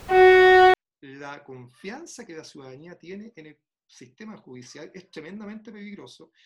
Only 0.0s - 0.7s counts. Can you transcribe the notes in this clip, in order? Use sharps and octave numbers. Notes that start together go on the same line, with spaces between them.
F#4